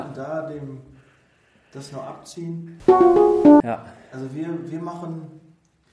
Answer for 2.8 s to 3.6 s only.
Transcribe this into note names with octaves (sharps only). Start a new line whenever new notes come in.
F#4
F4
G#4
D4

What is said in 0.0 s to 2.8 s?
und da dem das noch abziehen.